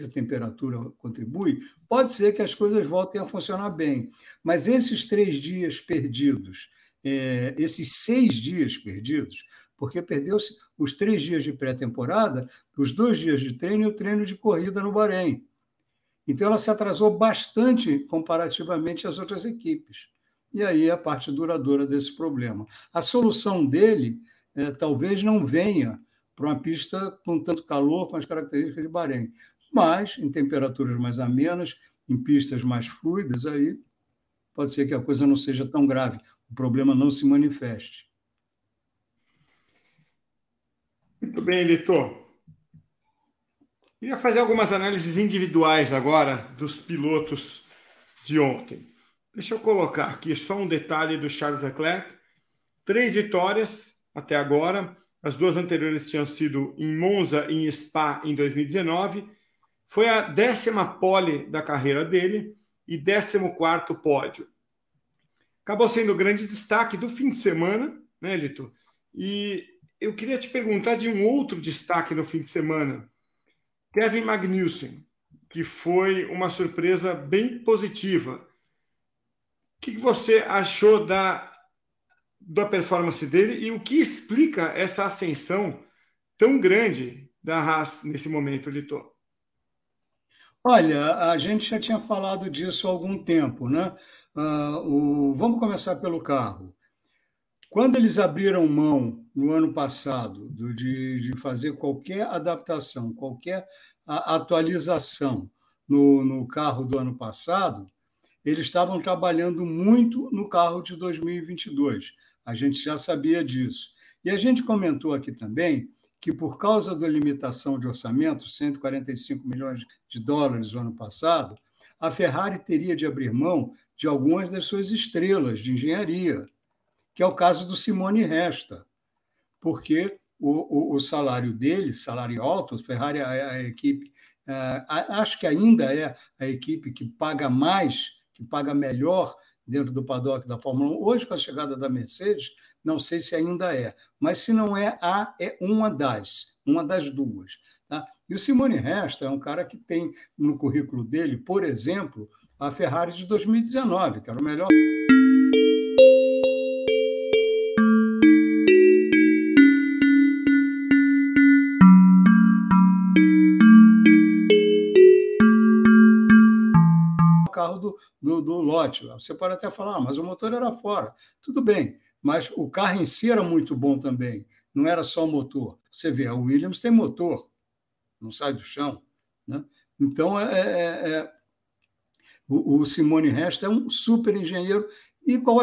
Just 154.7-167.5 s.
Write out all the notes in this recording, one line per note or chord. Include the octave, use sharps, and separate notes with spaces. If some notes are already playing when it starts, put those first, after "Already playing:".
Already playing: D#4 A4
C4
A4
C5
C5
A4
A4
A3
D#4
F#4
D#4
C#4
C#4
C#4
C#4
C#4
F#3
A3
F#3
D#4
A3
D#4
G#4
F#4
A3
A3
A3
E3
E3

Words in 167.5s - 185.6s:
carro do, do, do lote. Você pode até falar, ah, mas o motor era fora. Tudo bem, mas o carro em si era muito bom também, não era só o motor. Você vê, a Williams tem motor, não sai do chão. Né? Então, é, é, é o, o Simone Resta é um super engenheiro. E qual